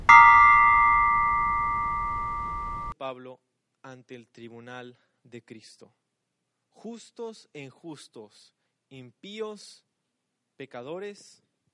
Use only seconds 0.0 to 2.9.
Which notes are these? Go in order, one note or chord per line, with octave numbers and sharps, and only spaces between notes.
A#5 D6 D#6 F6 B6 C7